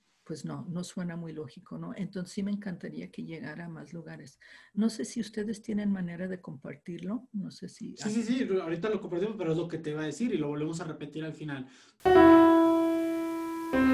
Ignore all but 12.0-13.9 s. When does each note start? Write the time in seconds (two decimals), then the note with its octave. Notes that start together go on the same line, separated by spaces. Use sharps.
12.05 F#4
12.15 E4
13.73 C4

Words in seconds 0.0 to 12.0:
pues no, no suena muy lógico, ¿no? Entonces sí me encantaría que llegara a más lugares. No sé si ustedes tienen manera de compartirlo, no sé si... Sí, sí, sí, ahorita lo compartimos, pero es lo que te iba a decir y lo volvemos a repetir al final.